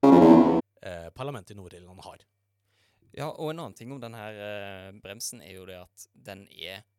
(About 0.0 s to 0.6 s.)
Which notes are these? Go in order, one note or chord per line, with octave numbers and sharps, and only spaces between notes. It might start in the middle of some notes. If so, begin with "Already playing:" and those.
C#3
F2
E2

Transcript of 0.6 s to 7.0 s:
eh, parlamentet i Nord-Irland har. Ja, og en annen ting om denne eh, bremsen er jo det at den er